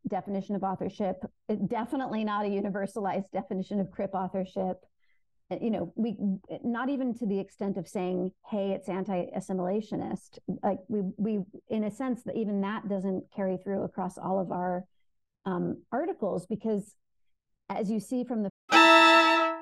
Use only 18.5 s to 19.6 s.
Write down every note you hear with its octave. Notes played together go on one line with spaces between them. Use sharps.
E4 E5 A5 A#5